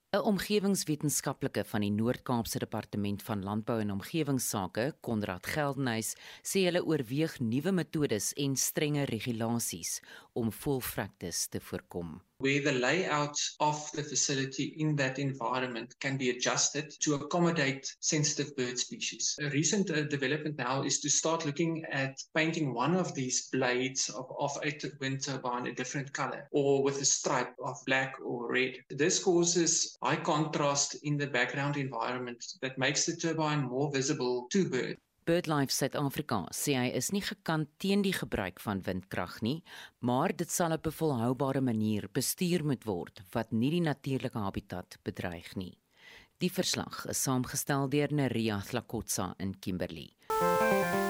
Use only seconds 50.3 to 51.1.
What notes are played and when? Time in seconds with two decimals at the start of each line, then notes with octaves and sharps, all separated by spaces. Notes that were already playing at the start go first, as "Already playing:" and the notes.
Already playing: A4
50.41 F3 C5
50.61 A3 G5
50.71 G3
50.80 F3 F4
50.93 G3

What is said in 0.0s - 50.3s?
'n Omgewingswetenskaplike van die Noord-Kaapse Departement van Landbou en Omgewingsake, Konrad Geldenhuys, sê hulle oorweeg nuwe metodes en strenge regulasies om voëlvrektes te voorkom. Where the layout of the facility in that environment can be adjusted to accommodate sensitive bird species. A recent uh, development now is to start looking at painting one of these blades of, of a wind turbine a different color or with a stripe of black or red. This causes high contrast in the background environment that makes the turbine more visible to birds. BirdLife Suid-Afrika sê hy is nie gekant teen die gebruik van windkrag nie, maar dit sal op 'n volhoubare manier bestuur moet word wat nie die natuurlike habitat bedreig nie. Die verslag is saamgestel deur Neria Thlakotsa in Kimberley.